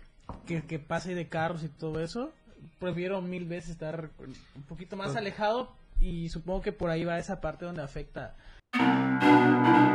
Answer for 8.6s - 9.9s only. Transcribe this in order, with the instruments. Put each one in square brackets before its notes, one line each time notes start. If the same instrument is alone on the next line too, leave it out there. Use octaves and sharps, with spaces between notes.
[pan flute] B3
[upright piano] C2 [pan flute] C4
[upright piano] B2 B3 [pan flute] D4
[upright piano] C2 [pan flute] E4
[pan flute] D4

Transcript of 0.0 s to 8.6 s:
que, que pase de carros y todo eso. Prefiero mil veces estar un poquito más alejado y supongo que por ahí va esa parte donde afecta